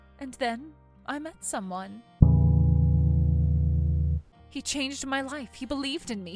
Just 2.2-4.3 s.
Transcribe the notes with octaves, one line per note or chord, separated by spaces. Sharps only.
D#2 A2 C#3 E3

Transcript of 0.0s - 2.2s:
And then I met someone.